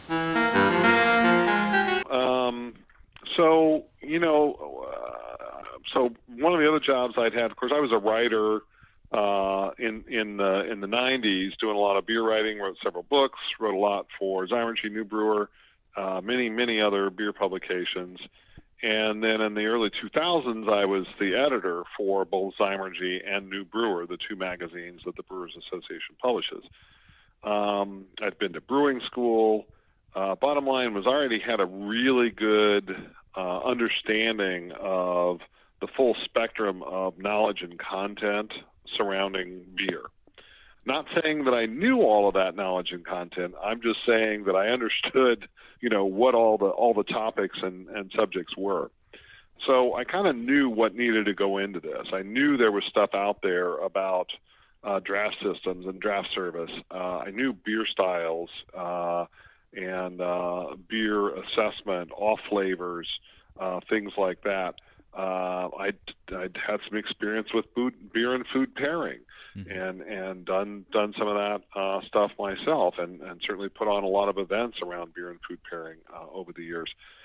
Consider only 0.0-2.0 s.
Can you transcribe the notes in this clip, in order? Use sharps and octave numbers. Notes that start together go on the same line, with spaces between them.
E3
A#3
G2
F3
A#3
F3
G#3
G4
F#4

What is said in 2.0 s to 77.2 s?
Um, so you know, uh, so one of the other jobs I'd had, of course, I was a writer uh, in in the in the 90s, doing a lot of beer writing. Wrote several books. Wrote a lot for Zymurgy, New Brewer, uh, many many other beer publications. And then in the early 2000s, I was the editor for both Zymurgy and New Brewer, the two magazines that the Brewers Association publishes. Um, I'd been to brewing school. Uh, bottom line was, I already had a really good uh, understanding of the full spectrum of knowledge and content surrounding beer. Not saying that I knew all of that knowledge and content. I'm just saying that I understood, you know, what all the all the topics and, and subjects were. So I kind of knew what needed to go into this. I knew there was stuff out there about uh, draft systems and draft service. Uh, I knew beer styles uh, and uh, beer assessment, off flavors, uh, things like that uh, I'd, I'd had some experience with food, beer and food pairing, mm-hmm. and and done done some of that uh, stuff myself, and and certainly put on a lot of events around beer and food pairing uh, over the years.